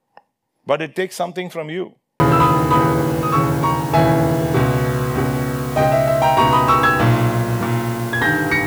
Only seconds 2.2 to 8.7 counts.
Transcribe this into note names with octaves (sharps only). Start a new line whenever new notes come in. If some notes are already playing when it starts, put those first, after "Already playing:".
Already playing: E1 D#2 C#3 E3 B5 D#6
E6
B5 D#6
E1 D#2 C#3 E3 B5 D#6
D#6
E1 D#2 C#3 E3 C#6 E6
A#5 C#6
E1 D#2 C#3 E3 E5 G#5
C#2 B2
C#2 B2
C#2 B2 D#5 G5
E5
E5
G5 A#5
C#2 B2 A#5 C#6
B5 D#6
C#6 E6
E6 G#6
B1 A#2
B1 A#2
G#6
G1 G2 D#3 G6 A#6
A#6 C#7